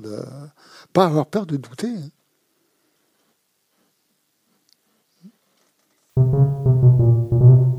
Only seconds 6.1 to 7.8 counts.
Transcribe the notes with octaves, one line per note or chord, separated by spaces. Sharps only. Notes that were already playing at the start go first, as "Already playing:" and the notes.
C3
C#3
C3
B2
A#2
A#2
B2
C3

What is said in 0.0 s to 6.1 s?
de, pas avoir peur de douter. Hein.